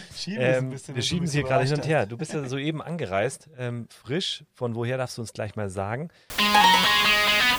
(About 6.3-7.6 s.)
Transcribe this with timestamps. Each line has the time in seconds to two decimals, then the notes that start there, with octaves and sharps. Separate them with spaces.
6.39 G#3
6.54 G#5
6.61 F#3 A#5
6.74 B5
6.83 G#3 C#6
7.05 G#3
7.28 G#3
7.40 B3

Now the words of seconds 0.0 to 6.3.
Schieben Ähm, bisschen, wir schieben sie hier gerade hin und her. Du bist ja soeben angereist, ähm, frisch. Von woher darfst du uns gleich mal sagen?